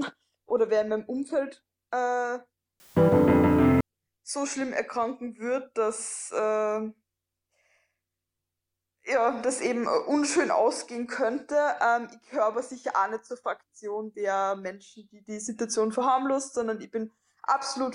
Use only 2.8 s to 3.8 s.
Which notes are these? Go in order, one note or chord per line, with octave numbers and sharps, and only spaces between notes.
E3 G3
F2 D3
F2
F2
C3